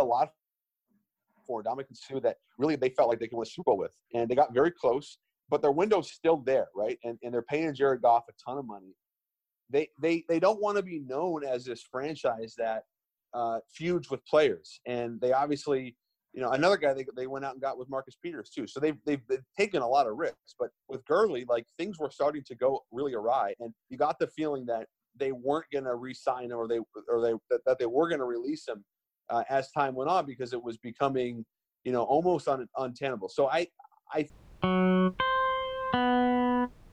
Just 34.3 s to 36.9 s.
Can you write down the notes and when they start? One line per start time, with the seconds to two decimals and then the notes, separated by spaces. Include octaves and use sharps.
34.64 F#3
35.20 C5
35.94 B3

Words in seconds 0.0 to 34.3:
lot for Ndamukong Suh that really they felt like they could win Super Bowl with, and they got very close. But their window's still there, right? And and they're paying Jared Goff a ton of money. They they they don't want to be known as this franchise that uh, feuds with players, and they obviously you know, another guy they, they went out and got with Marcus Peters too. So they've, they've, they've taken a lot of risks. But with Gurley, like things were starting to go really awry, and you got the feeling that they weren't going to re-sign him, or they or they that, that they were going to release him uh, as time went on because it was becoming, you know, almost un, untenable. So I I